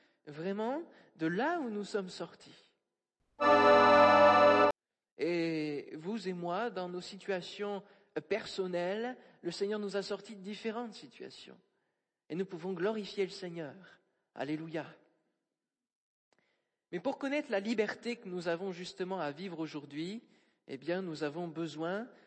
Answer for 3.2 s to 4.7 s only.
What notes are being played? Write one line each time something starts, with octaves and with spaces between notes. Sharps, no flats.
G#2 B3 D4 D5 E6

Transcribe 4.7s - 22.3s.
Et vous et moi, dans nos situations personnelles, le Seigneur nous a sortis de différentes situations. Et nous pouvons glorifier le Seigneur. Alléluia. Mais pour connaître la liberté que nous avons justement à vivre aujourd'hui, eh bien, nous avons besoin